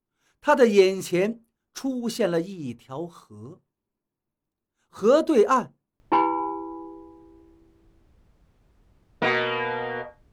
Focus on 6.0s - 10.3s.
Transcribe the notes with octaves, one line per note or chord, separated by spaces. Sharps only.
E4 G4 B4 G#5 B5
B2 A#3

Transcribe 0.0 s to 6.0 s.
他的眼前出现了一条河。河对岸